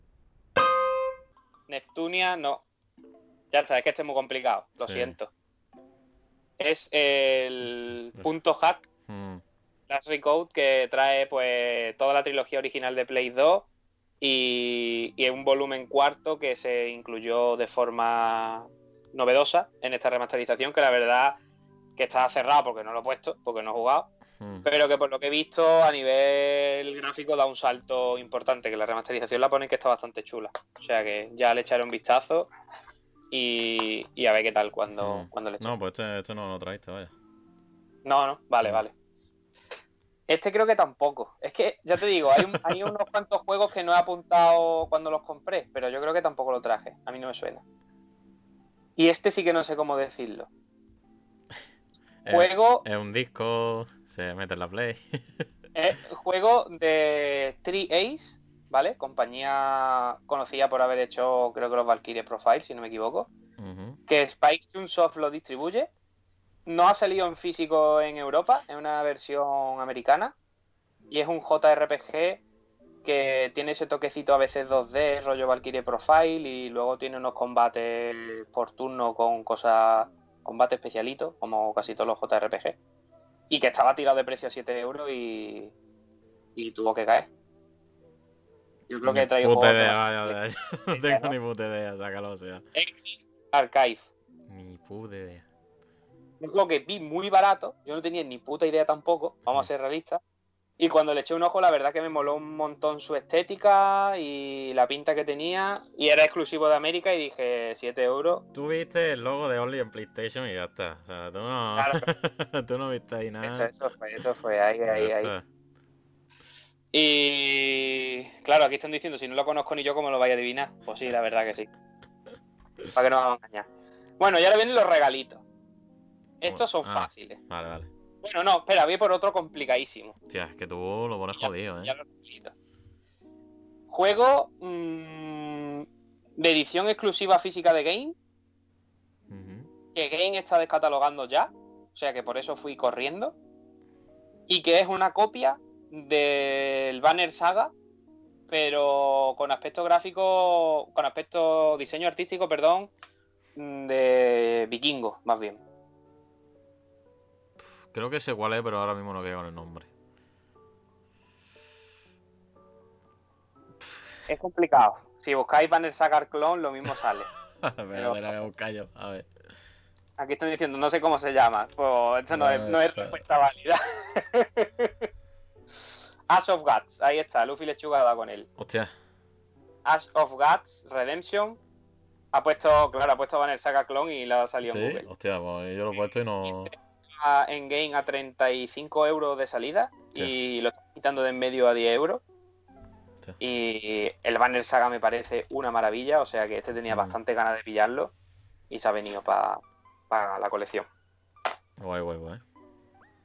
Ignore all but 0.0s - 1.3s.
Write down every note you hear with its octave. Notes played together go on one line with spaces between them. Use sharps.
C5 C6 D#6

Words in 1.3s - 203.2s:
Neptunia, no. Ya está, es que este es muy complicado, lo Sí. siento. Es el punto hack Mm, Last Recode que trae pues toda la trilogía original de Play 2 y, y un volumen cuarto que se incluyó de forma novedosa en esta remasterización que la verdad que está cerrado porque no lo he puesto, porque no he jugado, mm. pero que por lo que he visto a nivel gráfico da un salto importante, que la remasterización la ponen que está bastante chula. O sea que ya le echaré un vistazo y, y a ver qué tal cuando, Mm. cuando le eche. No, pues este, este no lo traiste, vaya. No, no, vale, Mm. vale. Este creo que tampoco. Es que, ya te digo, hay, un- hay unos cuantos juegos que no he apuntado cuando los compré, pero yo creo que tampoco lo traje. A mí no me suena. Y este sí que no sé cómo decirlo. Es- Juego, Es un disco, se mete en la Play. eh, juego de Tree Ace, ¿vale? Compañía conocida por haber hecho, creo que los Valkyrie Profile, si no me equivoco. Que Spike Chunsoft lo distribuye. No ha salido en físico en Europa, es una versión americana. y es un JRPG que tiene ese toquecito a veces 2D, rollo Valkyrie Profile, y luego tiene unos combates por turno con cosas, combate especialitos, como casi todos los JRPG, y que estaba tirado de precio a 7 euros y, y tuvo que caer. Yo creo que he traído Puta de- idea. No tengo ni puta idea, sácalo, o sea. Exist Archive. Ni puta idea. Un juego que vi muy barato, yo no tenía ni puta idea tampoco, vamos a ser realistas. Y cuando le eché un ojo, la verdad que me moló un montón su estética y la pinta que tenía. Y era exclusivo de América y dije 7 euros. Tú viste el logo de Only en PlayStation y ya está. O sea, tú no, tú no viste ahí nada. Eso, eso fue, eso fue, ahí, ahí, ahí. Y claro, aquí están diciendo, si no lo conozco ni yo, ¿cómo lo vais a adivinar? Pues sí, la verdad que sí. Para que no vamos a engañar. Bueno, y ahora vienen los regalitos. Estos son Ah. fáciles. Vale, vale. Bueno, no, espera, voy por otro complicadísimo. Hostia, es que tú lo pones jodido, Ya eh. lo facilito. Juego mm, de edición exclusiva física de Game, que Game está descatalogando ya, o sea que por eso fui corriendo, y que es una copia del Banner Saga, pero con aspecto gráfico, con aspecto diseño artístico, perdón, mm, de vikingo, más bien. Creo que sé cuál es, pero ahora mismo no quedo con el nombre. Es complicado. Si buscáis Banner Saga Clone, lo mismo sale. la voy a buscar yo. A ver. Aquí están diciendo, no sé cómo se llama. Pues esto no, es, no es No respuesta válida. Ash of Guts, ahí está, Luffy Lechuga va con él. Hostia. Ash of Guts, Redemption. Ha puesto, claro, ha puesto Banner Saga Clone y la ha salido en Sí, Google. hostia, pues yo lo he puesto y no. A- En game a 35 euros de salida y lo están quitando de en medio a 10 euros. Y el Banner Saga me parece una maravilla, o sea que este tenía Mm. bastante ganas de pillarlo y se ha venido para la colección. Guay, guay, guay.